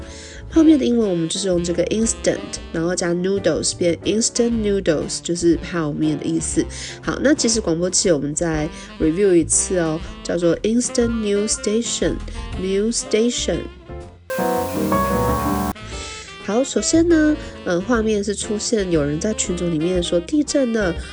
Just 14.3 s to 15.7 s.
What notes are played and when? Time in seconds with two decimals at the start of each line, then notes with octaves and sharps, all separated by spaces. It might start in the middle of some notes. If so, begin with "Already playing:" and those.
Already playing: C5
14.38 F#3 B3 E4
14.57 F#2
14.74 D#3 G3 A#3
14.92 C2 C#5 C#6
15.10 A#2 F#3 B3
15.27 D2
15.45 D3 G3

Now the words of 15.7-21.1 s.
好，首先呢，嗯，画面是出现有人在群组里面说地震了，